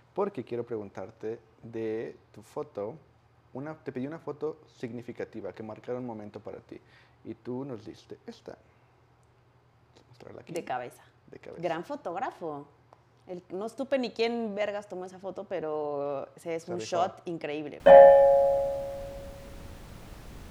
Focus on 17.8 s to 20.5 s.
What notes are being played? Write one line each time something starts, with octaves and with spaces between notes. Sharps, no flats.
C#5 D#5 F5 G#5